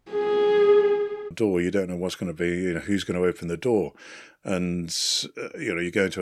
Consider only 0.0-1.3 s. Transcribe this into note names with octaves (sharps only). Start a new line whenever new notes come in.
G#4